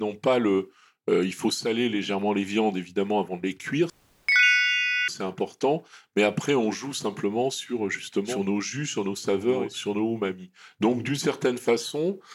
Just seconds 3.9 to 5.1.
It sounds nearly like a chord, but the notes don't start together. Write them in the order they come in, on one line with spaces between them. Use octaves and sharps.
C#7 B6 F#6 D#7 F7